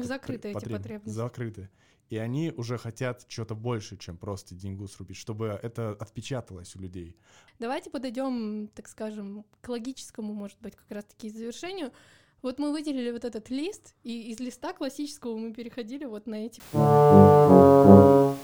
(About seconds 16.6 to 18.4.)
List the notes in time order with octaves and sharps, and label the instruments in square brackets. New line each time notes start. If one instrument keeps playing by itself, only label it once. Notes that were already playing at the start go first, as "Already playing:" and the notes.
[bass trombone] A2 [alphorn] D3
[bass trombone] G2
[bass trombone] F#2 [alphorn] C#3
[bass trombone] G2 [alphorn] C#3